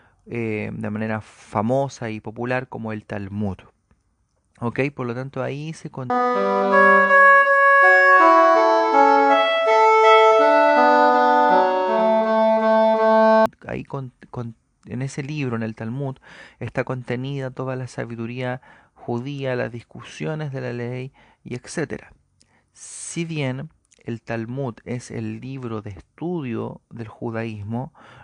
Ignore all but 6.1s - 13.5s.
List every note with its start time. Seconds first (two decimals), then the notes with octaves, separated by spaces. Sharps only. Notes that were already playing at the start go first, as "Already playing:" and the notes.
Already playing: B3
6.35 G3
6.72 C#5
7.09 C#5
7.45 C#5
7.83 F#4
8.20 E4
8.56 A4
8.93 C#4
9.30 E5
9.67 A4
10.03 E5
10.39 D4
10.76 B3
11.13 D4
11.50 F#3
11.88 A3
12.24 A3
12.61 A3
12.98 A3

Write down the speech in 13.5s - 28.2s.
ahí en ese libro, en el Talmud, está contenida toda la sabiduría judía, las discusiones de la ley y etcétera. Si bien el Talmud es el libro de estudio del judaísmo,